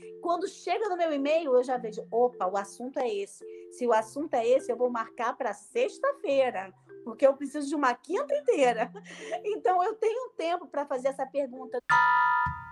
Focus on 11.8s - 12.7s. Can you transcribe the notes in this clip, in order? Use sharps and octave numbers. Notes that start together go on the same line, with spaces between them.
A#5 B5 D#6 F6 A6